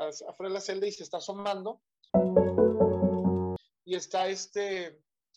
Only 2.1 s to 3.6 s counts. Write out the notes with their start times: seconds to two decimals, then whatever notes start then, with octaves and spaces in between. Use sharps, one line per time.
2.14 F#3 B4 E5
2.36 F#2 A4 C#5
2.58 A3 F#4 B4
2.80 F#2 A4 C#5
3.02 F#3
3.24 F#2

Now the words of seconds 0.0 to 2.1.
afuera de la celda y se está asomando,